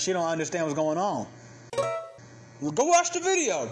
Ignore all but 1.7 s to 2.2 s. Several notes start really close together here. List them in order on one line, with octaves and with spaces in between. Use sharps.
A#4 C#5 E5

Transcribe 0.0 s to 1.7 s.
She don't understand what's going on.